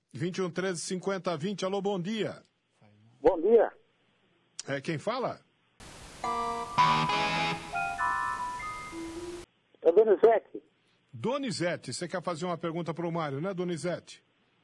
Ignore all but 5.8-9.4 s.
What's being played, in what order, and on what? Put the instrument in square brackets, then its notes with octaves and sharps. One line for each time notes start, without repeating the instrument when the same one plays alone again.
[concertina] A#3 B5 D6 [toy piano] F#5
[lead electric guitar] D#2 [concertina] F#5 [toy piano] B5 C#6
[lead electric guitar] E3 G#4 [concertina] G#3 C#4
[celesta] F5 G5 F6 D#7
B5 C6 D6 E6 F#6 A6
B5
D#6 C7
E4
F4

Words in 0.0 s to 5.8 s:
21 13 50 20. Alô, bom dia. Bom dia. É, quem fala?